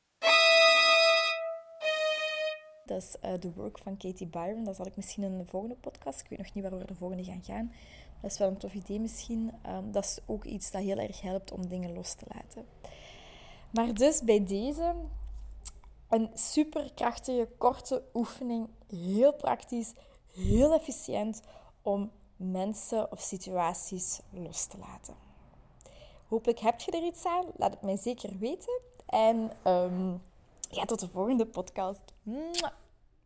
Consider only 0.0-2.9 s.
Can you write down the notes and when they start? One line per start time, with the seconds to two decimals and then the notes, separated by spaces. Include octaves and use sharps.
0.23 E5 D#6
1.82 D#5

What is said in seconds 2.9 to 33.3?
Dat is uh, de work van Katie Byron. Dat zal ik misschien in de volgende podcast. Ik weet nog niet waar we de volgende gaan gaan. Dat is wel een tof idee misschien. Um, dat is ook iets dat heel erg helpt om dingen los te laten. Maar dus bij deze een super krachtige, korte oefening. Heel praktisch, heel efficiënt om mensen of situaties los te laten. Hopelijk heb je er iets aan. Laat het mij zeker weten. En um, ja, tot de volgende podcast.